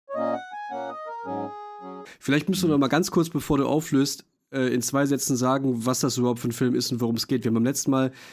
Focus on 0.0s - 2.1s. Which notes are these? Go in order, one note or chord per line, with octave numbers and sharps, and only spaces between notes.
C#5
A#2 A#3 C#4 D#5
F#5
G#5
A#2 A#3 C#4 F#5
D#5
A#4
G#2 F#3 C#4 G#4
F#3 C#4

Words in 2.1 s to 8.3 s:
Vielleicht müssen wir noch mal ganz kurz, bevor du auflöst, äh, in zwei Sätzen sagen, was das überhaupt für ein Film ist und worum es geht. Wir haben beim letzten Mal